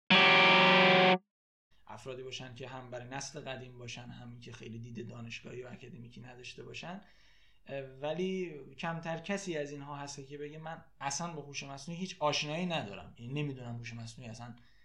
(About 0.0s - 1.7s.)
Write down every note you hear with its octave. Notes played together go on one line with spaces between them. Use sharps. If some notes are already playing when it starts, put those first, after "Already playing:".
F#3 G4